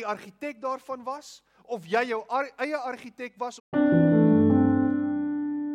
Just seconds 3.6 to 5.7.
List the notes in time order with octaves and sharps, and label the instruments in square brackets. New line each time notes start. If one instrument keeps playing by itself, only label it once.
[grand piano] C4 [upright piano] D4
[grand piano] E3
A3
G2
C4